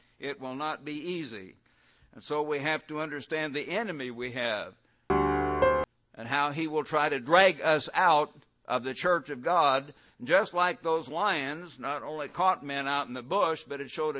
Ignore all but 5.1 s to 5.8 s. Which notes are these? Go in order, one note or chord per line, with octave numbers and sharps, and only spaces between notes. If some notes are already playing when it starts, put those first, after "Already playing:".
Already playing: D2 D3 G3 F#4
C5